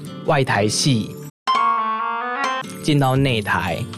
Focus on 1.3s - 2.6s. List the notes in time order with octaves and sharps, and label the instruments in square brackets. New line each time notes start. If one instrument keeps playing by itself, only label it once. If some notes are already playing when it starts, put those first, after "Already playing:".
[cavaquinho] C6
[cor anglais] A#3 [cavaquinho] C#6
[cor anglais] A3
A#3
B3
C#4
[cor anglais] C4 [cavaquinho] C6